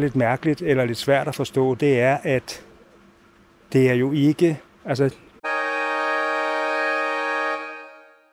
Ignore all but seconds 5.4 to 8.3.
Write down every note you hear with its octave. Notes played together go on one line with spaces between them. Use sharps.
D#4 A#4 C#5 D#5 G5 G#5